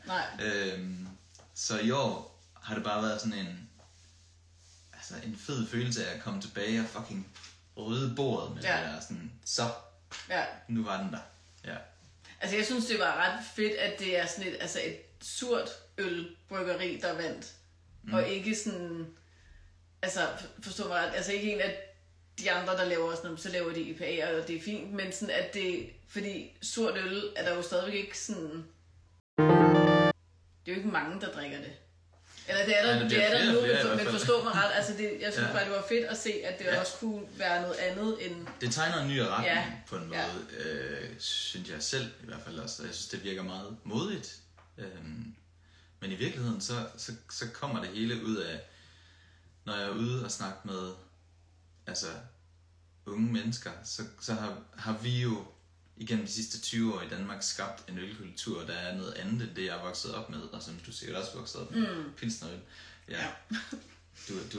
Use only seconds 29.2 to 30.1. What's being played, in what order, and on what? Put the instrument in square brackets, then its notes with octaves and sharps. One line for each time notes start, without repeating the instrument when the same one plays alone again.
[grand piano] D#3 [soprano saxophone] F4
[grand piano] F3 [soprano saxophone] G4
[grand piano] D#3 [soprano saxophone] A4
[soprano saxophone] D5
D5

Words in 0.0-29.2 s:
Nej. Øhm, så i år har det bare været sådan en, altså en fed følelse af at komme tilbage og fucking rydde bordet med Ja. det der sådan, så Ja. nu var den der. Ja. Altså, jeg synes, det var ret fedt, at det er sådan et, altså et surt ølbryggeri, der vandt. Mm. Og ikke sådan... Altså, for- forstå mig ret, altså ikke en af de andre, der laver sådan så laver de IPA, og det er fint, men sådan at det... Fordi surt øl er der jo stadigvæk ikke sådan...